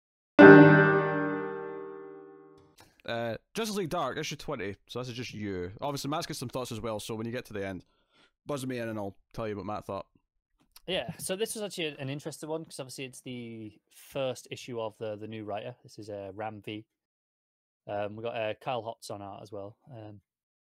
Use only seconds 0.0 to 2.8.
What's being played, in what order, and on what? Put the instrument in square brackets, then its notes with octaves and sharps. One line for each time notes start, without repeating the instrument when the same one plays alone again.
[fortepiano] D#3 G3 D4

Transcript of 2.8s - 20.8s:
Uh, Justice League Dark, issue 20. So this is just you. Obviously, Matt's got some thoughts as well, so when you get to the end, buzz me in and I'll tell you what Matt thought. Yeah, so this was actually an interesting one because obviously it's the first issue of the the new writer. This is uh, Ram V. Um, we got uh, Kyle Hotz on art as well, um,